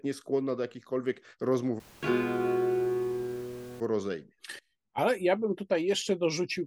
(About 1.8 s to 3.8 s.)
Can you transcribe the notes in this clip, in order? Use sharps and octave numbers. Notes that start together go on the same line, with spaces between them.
B2 G#3 F4 C#5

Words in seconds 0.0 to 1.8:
nieskłonna do jakichkolwiek rozmów